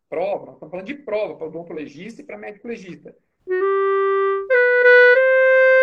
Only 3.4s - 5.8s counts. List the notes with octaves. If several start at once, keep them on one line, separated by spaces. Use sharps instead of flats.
F#4
G4
C5
B4
B4
C5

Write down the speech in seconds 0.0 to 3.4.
prova, nós estamos falando de prova para odontologista e para médico legista.